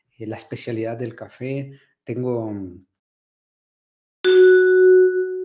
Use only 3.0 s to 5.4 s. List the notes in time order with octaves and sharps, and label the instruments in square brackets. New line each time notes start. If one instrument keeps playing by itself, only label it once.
[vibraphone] F#4